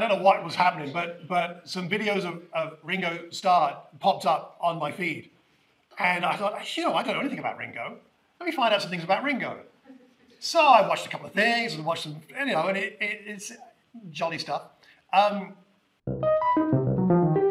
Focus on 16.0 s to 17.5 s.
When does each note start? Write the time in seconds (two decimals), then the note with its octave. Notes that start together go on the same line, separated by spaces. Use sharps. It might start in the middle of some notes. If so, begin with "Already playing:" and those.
16.07 C2
16.23 D#5
16.41 B5
16.57 D#4
16.73 C3
16.86 C2
16.98 F#3
17.10 F3
17.23 D#3
17.36 G4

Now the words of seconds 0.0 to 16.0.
don't know what was happening, but, but some videos of, of Ringo Starr popped up on my feed. And I thought, you know, I don't know anything about Ringo. Let me find out some things about Ringo. So I watched a couple of things and watched some, you know, and it, it, it's jolly stuff. Um,